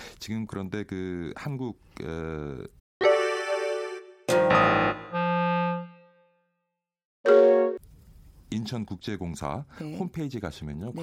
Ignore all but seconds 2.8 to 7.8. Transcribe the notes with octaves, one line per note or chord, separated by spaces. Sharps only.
F#4 G4 A4 D5
G2 D#3 F3
A1 D#6
F3
A#3 F#4 G#4 A#4 C#5